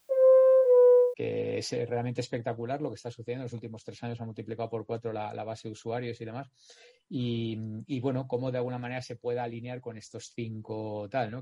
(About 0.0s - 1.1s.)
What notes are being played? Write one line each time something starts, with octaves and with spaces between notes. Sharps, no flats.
C5
B4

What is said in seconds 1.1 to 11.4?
que es realmente espectacular lo que está sucediendo. En los últimos tres años ha multiplicado por cuatro la, la base de usuarios y demás. Y, bueno, cómo de alguna manera se pueda alinear con estos cinco tal, ¿no?